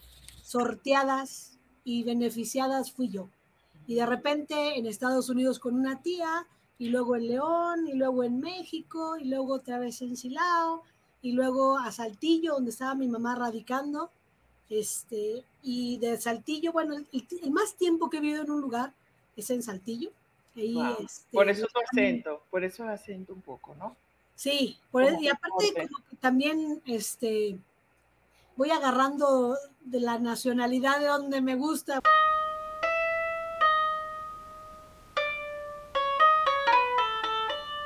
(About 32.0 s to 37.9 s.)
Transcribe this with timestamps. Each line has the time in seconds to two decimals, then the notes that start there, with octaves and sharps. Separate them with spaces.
32.05 D#5
32.83 E5
33.61 D#5
35.17 D5
35.95 C#5
36.20 D#5
36.46 C#5
36.67 A#4
36.72 B4
36.98 A4
37.24 A4
37.49 D5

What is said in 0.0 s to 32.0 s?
sorteadas y beneficiadas fui yo. Y de repente en Estados Unidos con una tía, y luego en León, y luego en México, y luego otra vez en Silao, y luego a Saltillo, donde estaba mi mamá radicando. Este, y de Saltillo, bueno, el, más tiempo que he vivido en un lugar es en Saltillo. Este, por eso tu acento, por eso el acento un poco, ¿no? Sí, por y aparte como que también este, voy agarrando de la nacionalidad de donde me gusta,